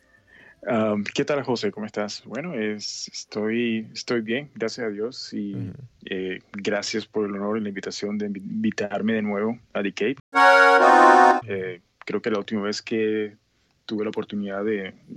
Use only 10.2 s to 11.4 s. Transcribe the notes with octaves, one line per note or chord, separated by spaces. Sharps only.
C#4 A#4 C#5 F#5
B3 C4 D#4 F4 F#4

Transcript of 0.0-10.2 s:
Um, ¿Qué tal, José? ¿Cómo estás? Bueno, es, estoy, estoy bien, gracias a Dios. Y eh, gracias por el honor y la invitación de invi- invitarme de nuevo a Cape.